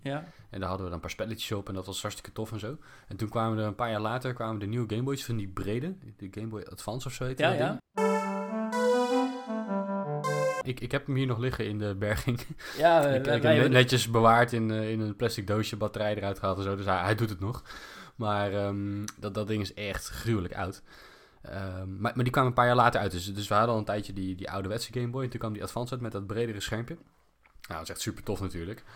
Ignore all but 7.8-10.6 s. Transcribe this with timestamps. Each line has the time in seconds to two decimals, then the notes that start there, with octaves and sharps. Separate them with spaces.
7.97 G3 A4
8.23 G3
8.48 A3
8.72 A3 B4
8.92 B3
9.11 C4
9.48 A3
9.67 G3
9.87 G3
10.05 D3
10.24 D3 C5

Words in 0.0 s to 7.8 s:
Ja, En daar hadden we dan een paar spelletjes op en dat was hartstikke tof en zo. En toen kwamen er een paar jaar later kwamen de nieuwe Game Boys van die brede. De Game Boy Advance of zo heet Ja, dat ja.